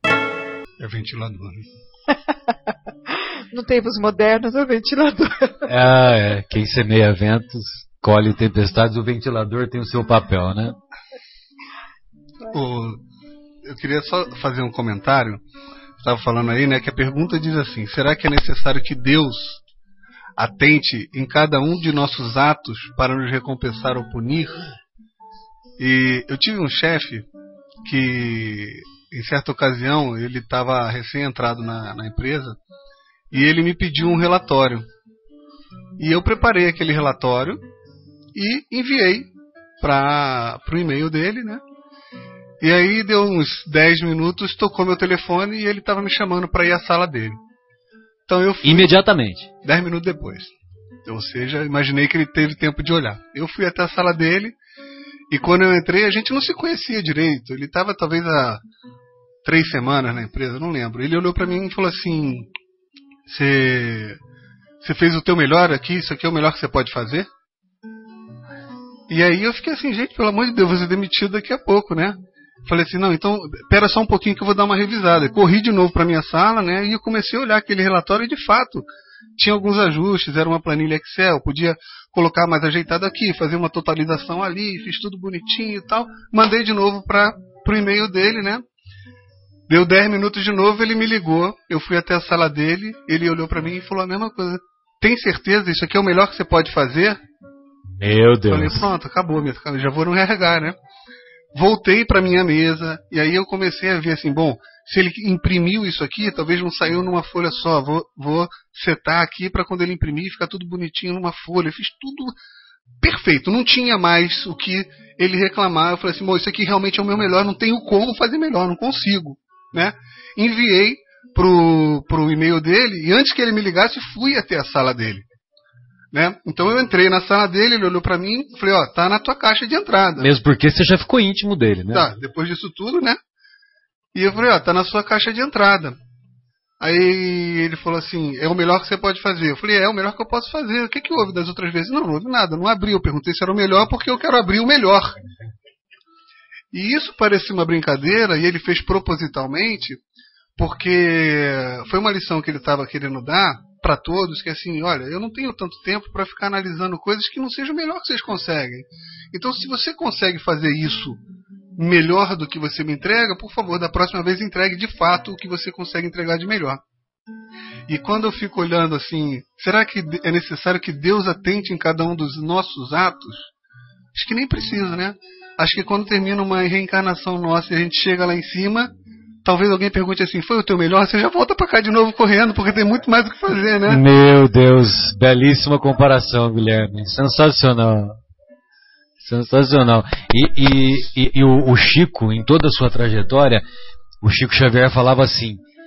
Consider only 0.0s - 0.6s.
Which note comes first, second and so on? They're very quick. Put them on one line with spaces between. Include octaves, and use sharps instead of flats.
E5 A4 C#4